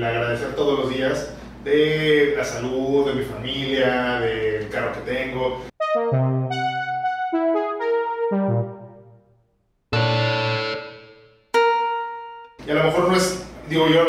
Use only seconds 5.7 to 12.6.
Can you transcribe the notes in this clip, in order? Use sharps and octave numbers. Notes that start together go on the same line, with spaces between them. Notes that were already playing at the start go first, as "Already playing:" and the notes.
D#5
A#3
C3
F#5
F#5
E4
G#4
A#4
G3
A#2
A#2 D4 A4 C#5
A#4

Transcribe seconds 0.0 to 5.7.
agradecer todos los días de la salud, de mi familia, del carro que tengo.